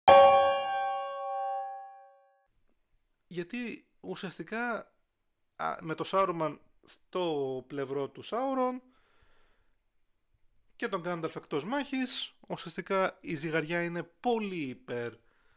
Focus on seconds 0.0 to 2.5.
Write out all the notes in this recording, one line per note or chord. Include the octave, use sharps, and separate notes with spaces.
C#5 G5